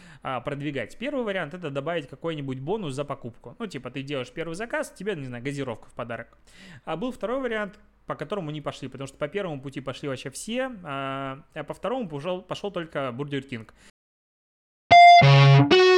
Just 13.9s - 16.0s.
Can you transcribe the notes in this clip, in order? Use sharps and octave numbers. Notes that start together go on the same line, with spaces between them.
F5
C#3
F#4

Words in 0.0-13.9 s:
э, продвигать. Первый вариант– это добавить какой-нибудь бонус за покупку. Ну, типа, ты делаешь первый заказ, тебе, не знаю, газировка в подарок. А был второй вариант– по которому не пошли, потому что по первому пути пошли вообще все, а, а по второму пошел, пошел только Бургер Кинг.